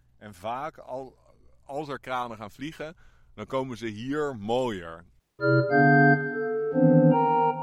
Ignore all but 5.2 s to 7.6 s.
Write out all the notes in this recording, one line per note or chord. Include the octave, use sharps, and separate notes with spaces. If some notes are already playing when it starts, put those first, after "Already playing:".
C3 E4 G#4 D5 F6
D3 B3 D4 G#4 F5 G6
A4
D#3 E3 B3 C4 D4 C5
A#4 G5 A#5